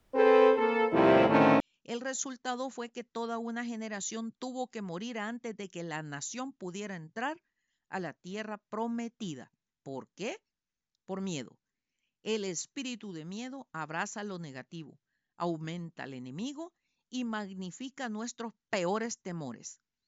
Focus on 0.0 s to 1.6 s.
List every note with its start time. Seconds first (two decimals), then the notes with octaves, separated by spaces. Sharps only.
0.15 C4 G#4 A4 B4 C5
0.57 A#3 A4
0.91 D#2 A2 C3 F3 G3 E4
1.28 A2 D3 D#3 A3 C4 C#4